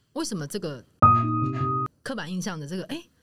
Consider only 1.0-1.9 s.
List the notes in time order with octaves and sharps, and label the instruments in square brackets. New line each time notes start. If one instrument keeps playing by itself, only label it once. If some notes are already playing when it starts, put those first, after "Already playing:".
[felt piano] A#2 [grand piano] D#6
[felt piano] D#4
C3
C3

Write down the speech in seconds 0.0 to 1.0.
为什么这个